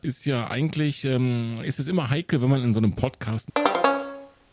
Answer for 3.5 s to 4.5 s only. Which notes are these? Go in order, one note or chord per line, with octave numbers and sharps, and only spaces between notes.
D4
G3
F3
C#4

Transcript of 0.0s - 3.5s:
ist ja eigentlich, ähm, ist es immer heikel, wenn man in so einem Podcast